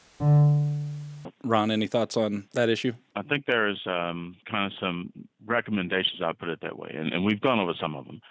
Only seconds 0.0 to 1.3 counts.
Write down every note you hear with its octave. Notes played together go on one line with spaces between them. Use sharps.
D3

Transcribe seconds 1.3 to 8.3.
Ron, any thoughts on that issue? I think there's um, kind of some recommendations, I'll put it that way, and, and we've gone over some of them.